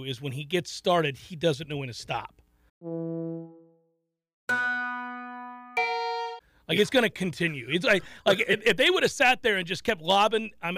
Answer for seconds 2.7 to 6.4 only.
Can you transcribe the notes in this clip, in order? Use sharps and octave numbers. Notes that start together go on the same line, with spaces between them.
E3
B3 F#6
A#4 F#5 D7